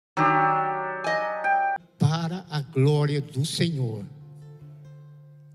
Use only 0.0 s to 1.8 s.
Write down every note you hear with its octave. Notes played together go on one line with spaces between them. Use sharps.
D#3 F#3 D4 G4
D#5 G#5
G5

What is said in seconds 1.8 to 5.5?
para a glória do Senhor.